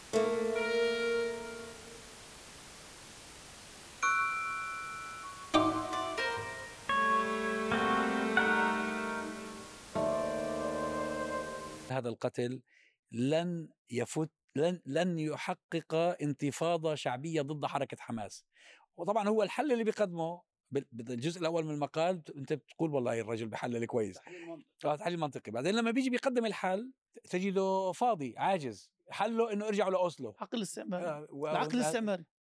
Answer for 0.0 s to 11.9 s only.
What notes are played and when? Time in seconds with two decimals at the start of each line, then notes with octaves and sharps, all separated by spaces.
0.13 A3 A#3
0.56 A#4
4.03 C#6 E6 F#6 D7
5.54 D#4 F#4 E5 G5 C6 D6
5.93 D5
6.18 A#4 C5
6.89 G3 A3 A4 C#5
7.72 A#3 C4 F#4
8.37 D#4 A#4 F#5
9.95 D#2 A3 C5 D5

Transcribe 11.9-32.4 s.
هذا القتل لن يفت لن لن يحقق انتفاضة شعبية ضد حركة حماس. وطبعا هو الحل اللي بيقدمه بالجزء الأول من المقال أنت بتقول والله الرجل بحلل كويس. تحليل منطقي. بعدين لما بيجي بيقدم الحل تجده فاضي عاجز. حله إنه ارجعوا لأوسلو. عقل الاستعماري آه العقل الاستعماري